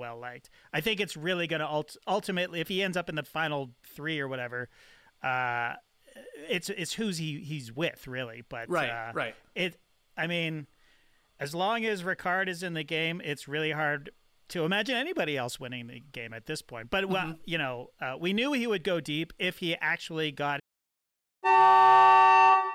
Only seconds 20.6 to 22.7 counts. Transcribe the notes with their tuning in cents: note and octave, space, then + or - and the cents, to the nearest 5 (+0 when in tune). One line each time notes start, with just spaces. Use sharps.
G4 -45 A5 +40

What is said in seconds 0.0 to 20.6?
well liked. I think it's really going to ult- ultimately, if he ends up in the final three or whatever, uh, it's it's who's he he's with really. But Right, uh, right. It, I mean, as long as Ricard is in the game, it's really hard to imagine anybody else winning the game at this point. But well, you know, uh, we knew he would go deep if he actually got